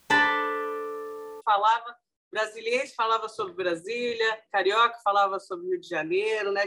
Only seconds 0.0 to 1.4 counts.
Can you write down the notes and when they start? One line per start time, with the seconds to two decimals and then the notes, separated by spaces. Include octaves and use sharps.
0.10 D4 A4 C5 A5 B5